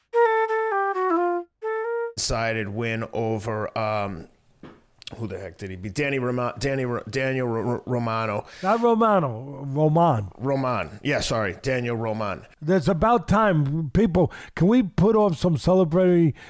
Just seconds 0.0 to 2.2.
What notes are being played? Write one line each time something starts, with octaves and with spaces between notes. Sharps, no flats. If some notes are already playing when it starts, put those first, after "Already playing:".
A#4
A4
A4
G4
F#4
E4
F4
A4
A#4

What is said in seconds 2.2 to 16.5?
sided win over um, who the heck did he beat? Danny Roma, Danny Daniel Romano. Not Romano, Roman. Roman. Yeah, sorry, Daniel Roman. It's about time, people. Can we put off some celebratory